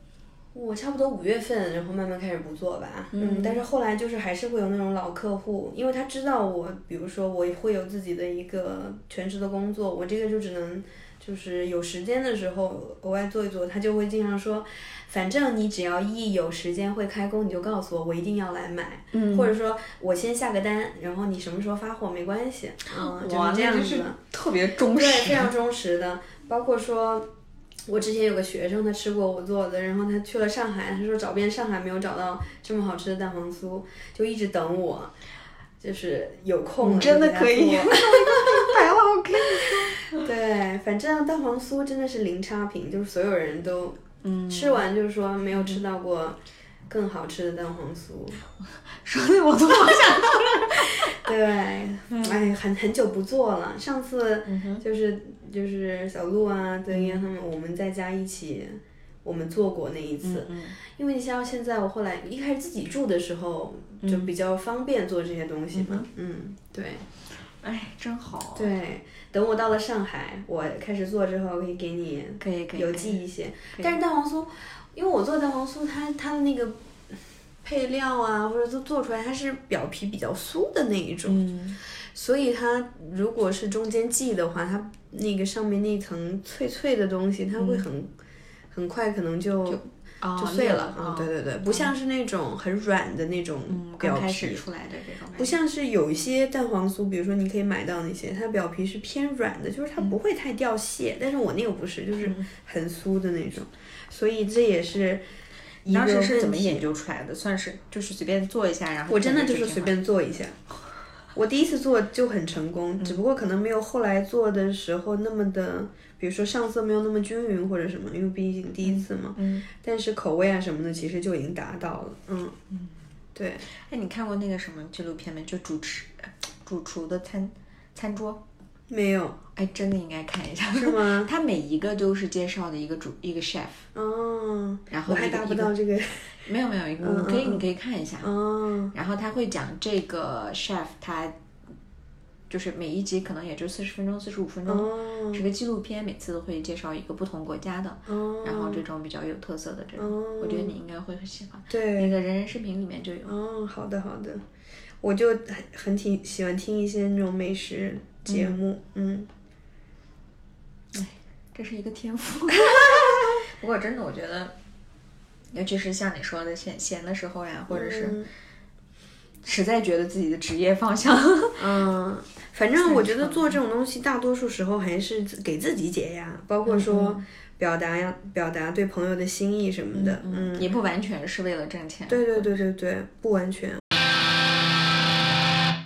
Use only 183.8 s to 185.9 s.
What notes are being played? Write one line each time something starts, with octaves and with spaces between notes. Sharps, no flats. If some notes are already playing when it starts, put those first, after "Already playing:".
E3 C4